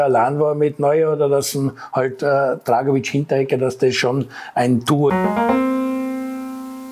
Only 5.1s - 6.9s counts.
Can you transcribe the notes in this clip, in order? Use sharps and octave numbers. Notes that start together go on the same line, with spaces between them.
F#3
G#3
A#3
C4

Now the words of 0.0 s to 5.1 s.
allein war mit Neuer oder dass halt äh, Dragovic Hinteregger, dass das schon ein Duo